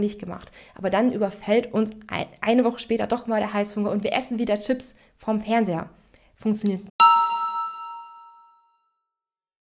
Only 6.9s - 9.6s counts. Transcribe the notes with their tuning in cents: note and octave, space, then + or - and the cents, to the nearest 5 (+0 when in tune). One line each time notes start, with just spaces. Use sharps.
A#5 +0 E6 +0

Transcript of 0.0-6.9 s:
nicht gemacht, aber dann überfällt uns ein, eine Woche später doch mal der Heißhunger und wir essen wieder Chips vom Fernseher. Funktioniert